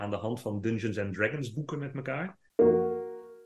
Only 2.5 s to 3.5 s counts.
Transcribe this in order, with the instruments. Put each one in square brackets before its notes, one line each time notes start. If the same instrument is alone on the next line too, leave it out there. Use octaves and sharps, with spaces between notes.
[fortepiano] A#3 F#4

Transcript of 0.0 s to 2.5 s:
aan de hand van Dungeons and Dragons boeken met elkaar.